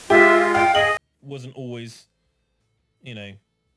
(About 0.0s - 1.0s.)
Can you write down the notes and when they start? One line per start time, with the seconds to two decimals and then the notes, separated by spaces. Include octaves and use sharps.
0.10 G#3 F4 G4 E5
0.55 F5 G5
0.75 G#4 D#5 F#7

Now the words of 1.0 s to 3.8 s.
wasn't always, you know,